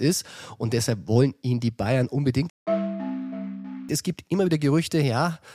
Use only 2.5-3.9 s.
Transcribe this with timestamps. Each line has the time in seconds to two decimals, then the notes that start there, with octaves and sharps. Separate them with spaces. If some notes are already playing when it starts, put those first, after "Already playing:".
2.67 G3 E4 E5
3.00 C4
3.32 G3
3.64 C4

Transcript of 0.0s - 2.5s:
ist und deshalb wollen ihn die Bayern unbedingt.